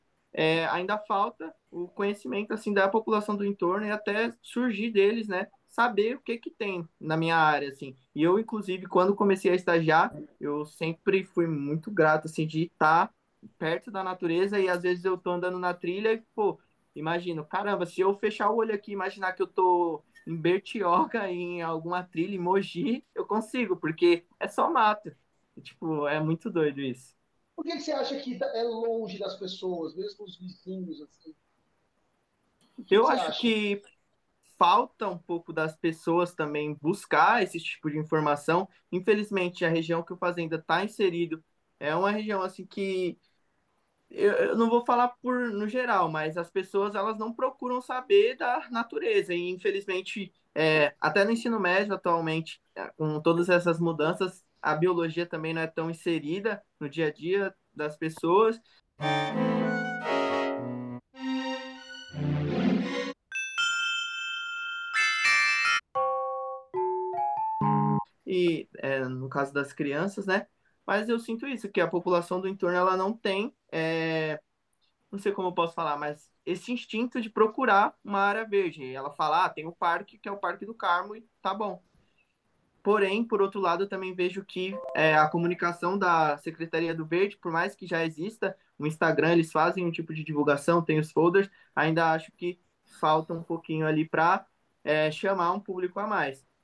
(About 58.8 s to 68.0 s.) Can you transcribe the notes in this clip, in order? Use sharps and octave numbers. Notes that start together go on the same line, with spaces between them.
D3 D#4 C#5 G5 A6
E3 A3 B3 C4 E4
F#5
C#4 F#4 G#4 A#4 D#5 E5
B2
C4 A#5
F#6
F2 D3
F#3 G#3 A3 B3 C4 F4
C#4 B4 C#5 C6 A#6 C7
G6 E7
F6 E7 G7
E6 G6 A6 C7 C#7 E7
D6 A#6 D7 E7
E6 F6 D#7
C5 G5 C#6
F#4 A5
F5 G#5
A5
D3 G#3 G#5 A#5 C6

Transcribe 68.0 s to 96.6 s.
e é, no caso das crianças, né? Mas eu sinto isso que a população do entorno ela não tem, é, não sei como eu posso falar, mas esse instinto de procurar uma área verde. Ela fala, ah, tem o parque que é o Parque do Carmo e tá bom. Porém, por outro lado, eu também vejo que é, a comunicação da Secretaria do Verde, por mais que já exista o Instagram, eles fazem um tipo de divulgação, tem os folders, ainda acho que falta um pouquinho ali para é, chamar um público a mais.